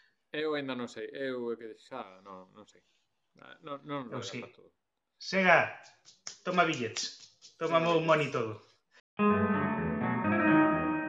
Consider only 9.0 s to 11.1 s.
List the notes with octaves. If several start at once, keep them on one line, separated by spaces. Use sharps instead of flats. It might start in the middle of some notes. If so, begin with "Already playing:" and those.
G#3
G2 A3
D3 F#3
E2
B2 F#3
G#2 D#4
E4
D#4
D#3 F#3
E2